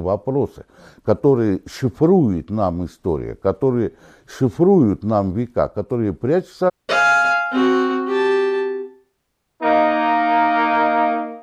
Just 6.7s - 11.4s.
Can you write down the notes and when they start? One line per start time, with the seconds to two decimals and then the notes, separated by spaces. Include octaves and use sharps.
6.89 F5 G#5
7.52 C4 F#4
8.07 G4 A5
9.62 A#3 D#4